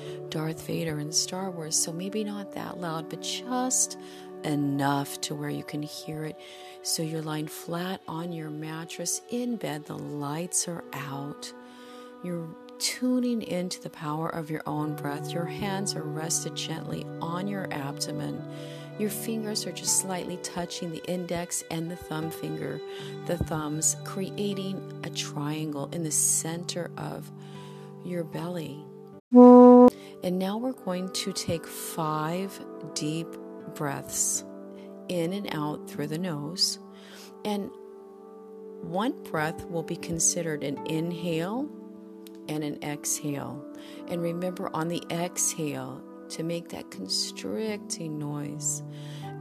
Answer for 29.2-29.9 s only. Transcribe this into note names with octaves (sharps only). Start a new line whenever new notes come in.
B3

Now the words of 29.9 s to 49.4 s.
And now we're going to take five deep breaths in and out through the nose. And one breath will be considered an inhale and an exhale. And remember on the exhale to make that constricting noise.